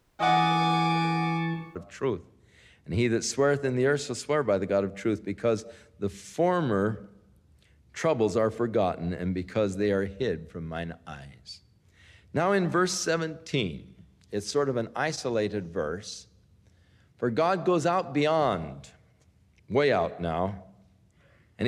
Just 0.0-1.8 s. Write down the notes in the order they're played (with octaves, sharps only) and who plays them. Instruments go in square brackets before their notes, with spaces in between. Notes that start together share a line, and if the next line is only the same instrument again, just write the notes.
[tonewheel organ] E3 A5 C#6 [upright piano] D#5 F#5 [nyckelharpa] G#5 D6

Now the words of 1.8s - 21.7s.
of truth. And he that sweareth in the earth shall swear by the God of truth, because the former troubles are forgotten, and because they are hid from mine eyes. Now, in verse 17, it's sort of an isolated verse. For God goes out beyond, way out now, and